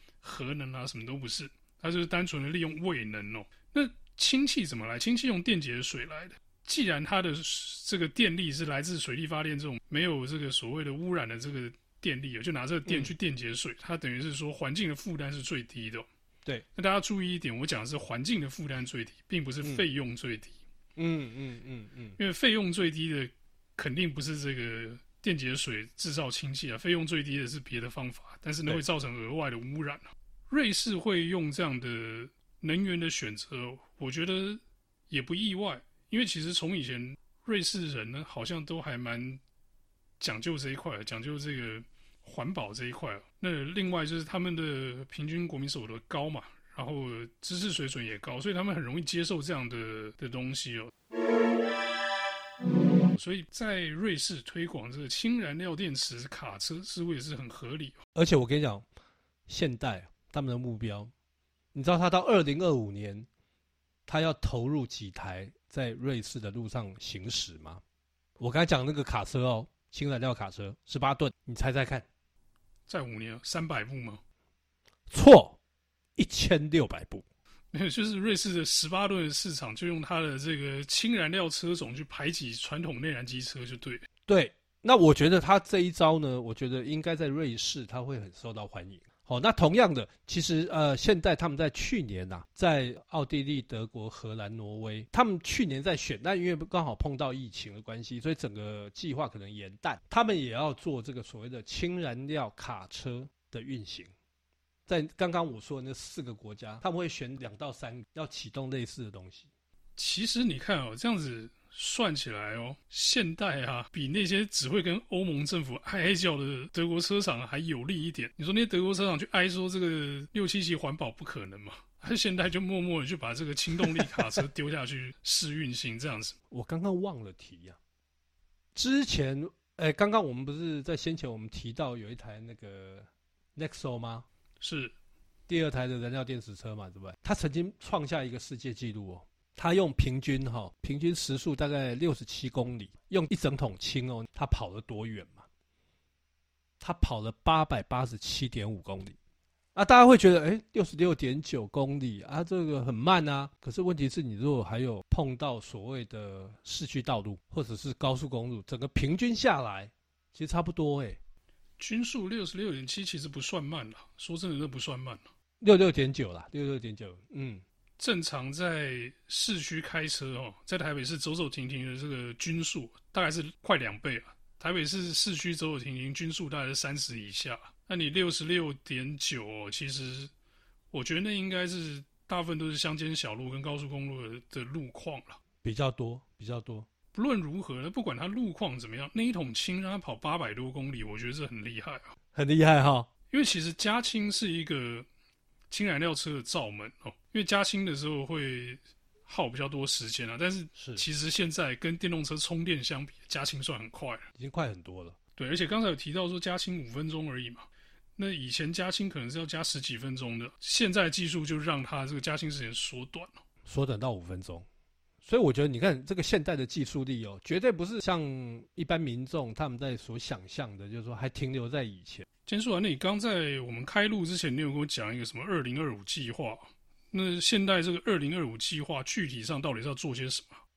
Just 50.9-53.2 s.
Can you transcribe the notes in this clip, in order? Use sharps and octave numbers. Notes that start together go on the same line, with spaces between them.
A#3 E4 F4 A4 A#4 C#5
D5 G5 B5 E6 G#6 A6
D3 F3 F#3 B3